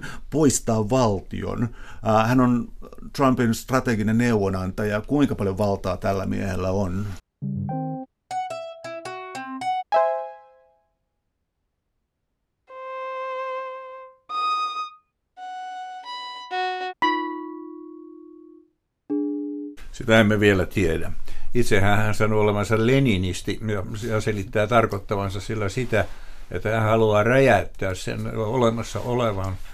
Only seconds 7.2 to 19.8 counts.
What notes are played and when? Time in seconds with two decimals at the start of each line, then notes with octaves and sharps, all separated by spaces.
7.42 C#3 G3
7.55 G2
7.69 D#3 C4 C5 G5
8.31 F#5
8.50 E5
8.84 E4
9.05 F#4
9.35 C4
9.61 F#5
9.92 C5 E5 G#5
12.74 C5
14.32 D#6
15.38 F#5
16.06 B5
16.51 F#4
17.02 D#4 F4 B5 C#6
19.10 D4 G#4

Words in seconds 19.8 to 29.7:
Sitä emme vielä tiedä. Itsehän hän sanoo olevansa leninisti ja selittää tarkoittavansa sillä sitä, että hän haluaa räjäyttää sen olemassa olevan